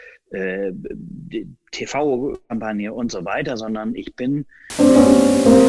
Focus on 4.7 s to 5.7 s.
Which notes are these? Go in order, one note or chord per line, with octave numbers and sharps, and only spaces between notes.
C4 D4
B3 C#4
A#3 C4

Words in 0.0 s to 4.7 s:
äh, TV-Kampagne und so weiter, sondern ich bin